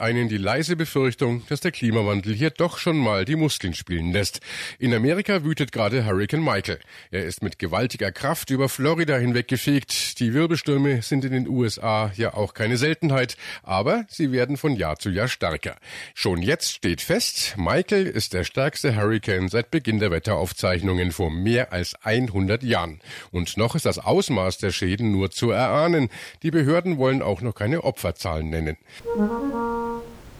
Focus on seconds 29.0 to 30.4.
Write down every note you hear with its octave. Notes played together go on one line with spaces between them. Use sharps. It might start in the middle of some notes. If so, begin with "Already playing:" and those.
A#4
G#3
A#3
C#4
A#3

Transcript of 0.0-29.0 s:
einen die leise Befürchtung, dass der Klimawandel hier doch schon mal die Muskeln spielen lässt. In Amerika wütet gerade Hurricane Michael. Er ist mit gewaltiger Kraft über Florida hinweggefegt. Die Wirbelstürme sind in den USA ja auch keine Seltenheit, aber sie werden von Jahr zu Jahr stärker. Schon jetzt steht fest, Michael ist der stärkste Hurricane seit Beginn der Wetteraufzeichnungen vor mehr als 100 Jahren. Und noch ist das Ausmaß der Schäden nur zu erahnen. Die Behörden wollen auch noch keine Opferzahlen nennen.